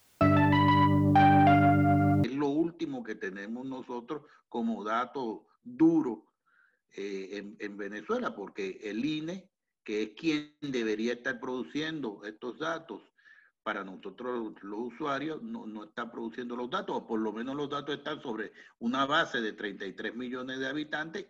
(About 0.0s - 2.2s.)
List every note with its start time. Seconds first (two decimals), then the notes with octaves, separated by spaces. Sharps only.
0.21 G2 D3 G3 D4 E5
0.37 A5
0.52 B5
0.68 B5
1.15 G5
1.47 F5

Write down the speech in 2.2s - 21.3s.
es lo último que tenemos nosotros como dato duro eh, en, en, Venezuela, porque el INE, que es quien debería estar produciendo estos datos para nosotros los usuarios, no, no está produciendo los datos, o por lo menos los datos están sobre una base de 33 millones de habitantes